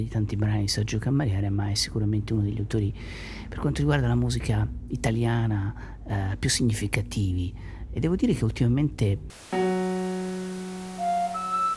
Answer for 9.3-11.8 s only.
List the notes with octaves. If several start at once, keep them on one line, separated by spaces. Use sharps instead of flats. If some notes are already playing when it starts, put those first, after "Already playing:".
F#3
F5
E6